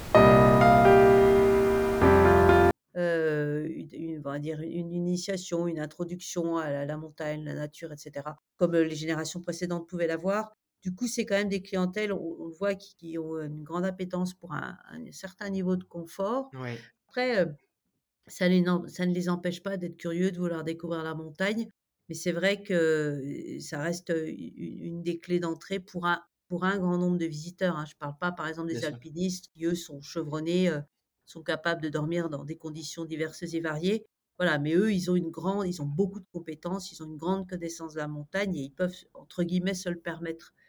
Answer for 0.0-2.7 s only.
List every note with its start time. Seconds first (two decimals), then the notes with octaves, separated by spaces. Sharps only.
0.15 C2 A#2 G3 D#5
0.61 F5
0.85 G4
2.01 F2 C3 G3 G4
2.25 F4
2.49 F4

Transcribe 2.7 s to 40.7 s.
heu, une on va dire une initiation, une introduction à la la montagne, la nature et cetera, comme, les générations précédentes pouvaient l'avoir. Du coup, c'est quand même des clientèles, on on le voit qui qui ont une grande appétence pour un un certain niveau de confort. Ouais. Après, les ça ne les empêche pas d'être curieux, de vouloir découvrir la montagne. Mais c'est vrai que, ça reste, une des clés d'entrée pour un pour un grand nombre de visiteurs, hein. Je parle pas, par exemple, Bien des sûr. alpinistes qui, eux, sont chevronnés, sont capables de dormir dans des conditions diverses et variées. Voilà, mais eux, ils ont une grande ils ont beaucoup de compétences, ils ont une grande connaissance de la montagne et ils peuvent, entre guillemets, «se le permettre».